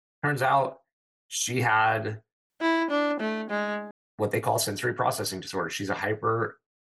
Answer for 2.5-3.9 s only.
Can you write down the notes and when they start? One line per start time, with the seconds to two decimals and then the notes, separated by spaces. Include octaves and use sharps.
2.61 E4
2.90 D4
3.20 A3
3.50 G#3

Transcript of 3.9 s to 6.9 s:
what they call sensory processing disorder. She's a hyper